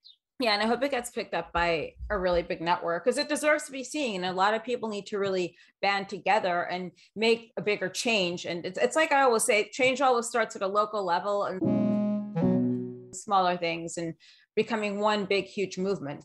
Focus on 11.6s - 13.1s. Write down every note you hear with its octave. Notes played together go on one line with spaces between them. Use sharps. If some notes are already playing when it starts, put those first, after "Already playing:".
B2 F#3 G#3 C#4 E4
E3
B2 F#3